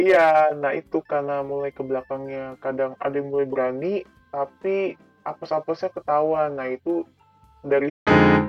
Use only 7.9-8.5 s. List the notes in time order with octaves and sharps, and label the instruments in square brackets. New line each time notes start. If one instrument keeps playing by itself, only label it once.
[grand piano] F2 D3 G#3 D#4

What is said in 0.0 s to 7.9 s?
Iya, nah itu karena mulai ke belakangnya kadang ada yang mulai berani, tapi apes-apesnya ketahuan. Nah itu dari